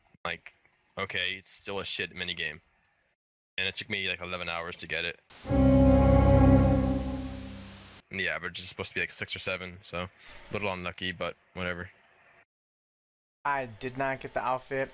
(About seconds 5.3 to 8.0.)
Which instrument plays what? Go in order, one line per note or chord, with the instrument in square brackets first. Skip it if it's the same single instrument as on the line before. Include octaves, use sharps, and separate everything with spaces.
[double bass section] G1 C2 G3 C4 C#4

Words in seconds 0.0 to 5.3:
like, okay, it's still a shit minigame. And it took me like 11 hours to get it.